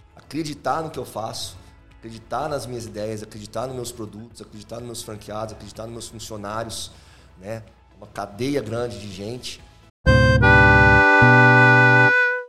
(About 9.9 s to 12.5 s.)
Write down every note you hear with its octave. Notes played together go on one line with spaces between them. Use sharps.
C#2 G#2 B2 C5 G6
D4 G4 B4
B2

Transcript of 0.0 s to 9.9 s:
acreditar no que eu faço, acreditar nas minhas ideias, acreditar nos meus produtos, acreditar nos meus franqueados, acreditar nos meus funcionários, né? Uma cadeia grande de gente